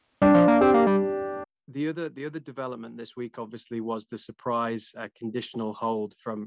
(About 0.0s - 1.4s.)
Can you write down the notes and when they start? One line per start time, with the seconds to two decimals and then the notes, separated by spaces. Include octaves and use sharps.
0.22 G3 D4
0.34 F3
0.48 A#3
0.61 C4 G4
0.74 A#3
0.87 G3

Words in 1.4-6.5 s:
the other the other development this week obviously was the surprise uh, conditional hold from